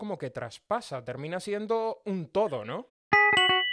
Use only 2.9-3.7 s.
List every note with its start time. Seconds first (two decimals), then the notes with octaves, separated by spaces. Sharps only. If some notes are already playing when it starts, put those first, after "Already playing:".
3.13 G#4 B6
3.33 G#4
3.37 F#4 F#7
3.49 F#4